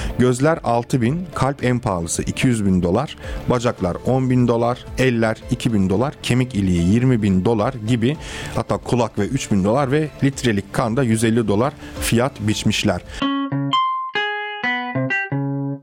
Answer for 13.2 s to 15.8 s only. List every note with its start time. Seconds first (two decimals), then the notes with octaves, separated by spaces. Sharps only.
13.22 C#4
13.52 C#3
13.73 C6
14.15 G#4
14.64 B3
14.95 C3
15.10 G4
15.32 C#3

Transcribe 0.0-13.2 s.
gözler 6 bin, kalp en pahalısı 200 bin dolar, bacaklar 10 bin dolar, eller 2 bin dolar, kemik iliği 20 bin dolar gibi hatta kulak ve 3 bin dolar ve litrelik kan da 150 dolar fiyat biçmişler.